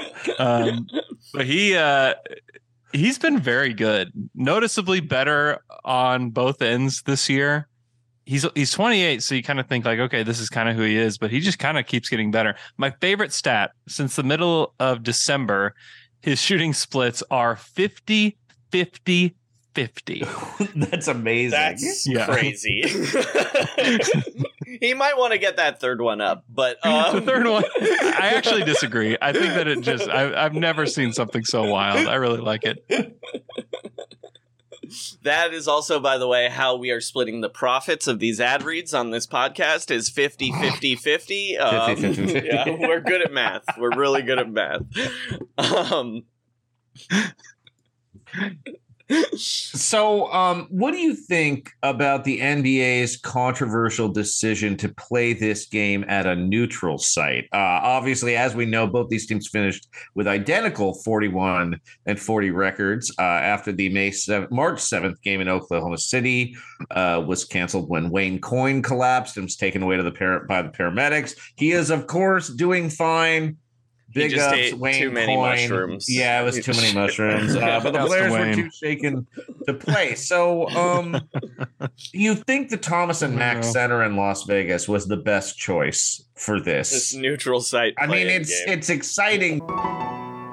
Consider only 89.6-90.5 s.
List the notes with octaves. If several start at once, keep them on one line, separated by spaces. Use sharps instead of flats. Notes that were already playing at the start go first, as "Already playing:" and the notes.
Already playing: E3
F#3 C#6
A5
F#3 B5
B2 A5